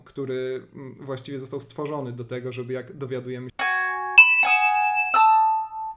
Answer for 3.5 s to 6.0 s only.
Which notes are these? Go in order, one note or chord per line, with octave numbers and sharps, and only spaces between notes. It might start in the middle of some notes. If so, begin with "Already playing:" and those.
F#4 G#5
B5 E7
F#5 G#5 D#6
A5 D#6 E6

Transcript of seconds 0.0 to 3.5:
który mm, właściwie został stworzony do tego, żeby jak dowiadujemy